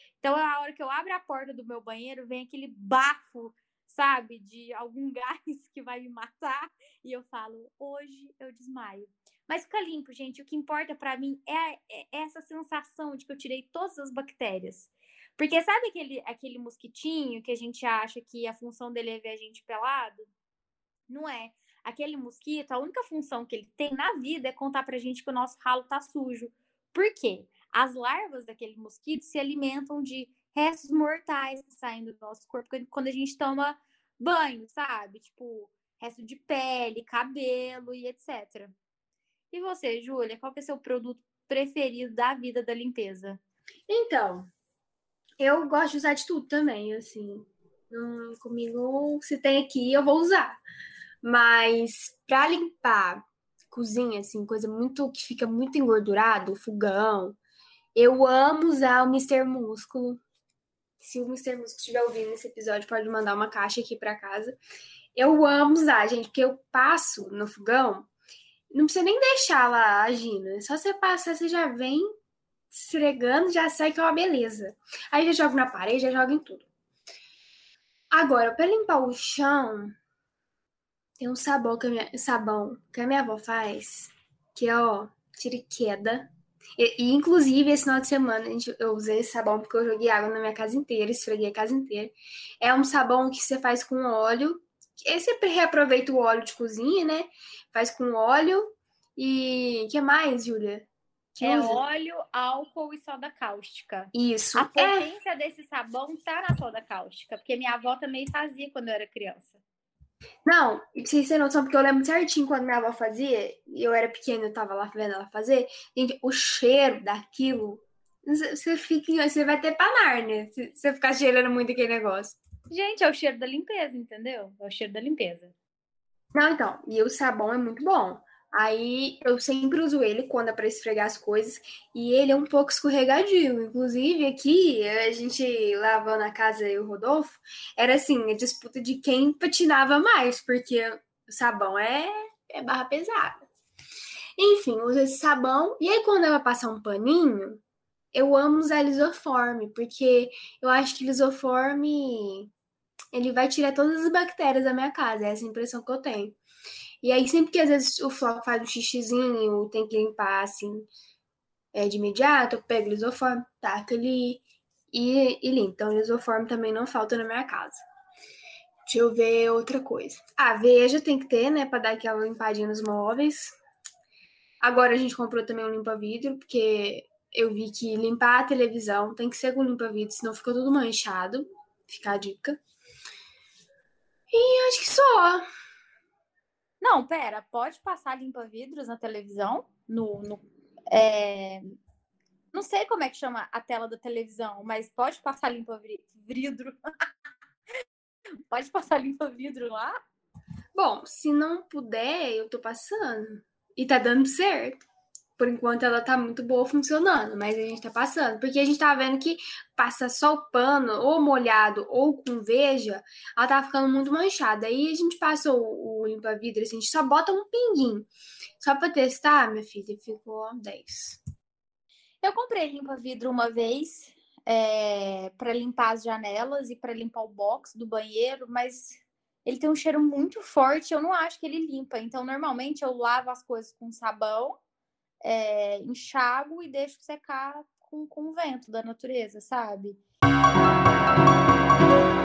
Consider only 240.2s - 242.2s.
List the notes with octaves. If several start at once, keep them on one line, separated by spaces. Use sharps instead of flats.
C#2 C#6
C#6
C#3 F#3 E4
E6
C#2 C#6
E6
C#3 F#3 E4
C#6
C#2 C#6
C#6
C#3 F#3 E4
C#5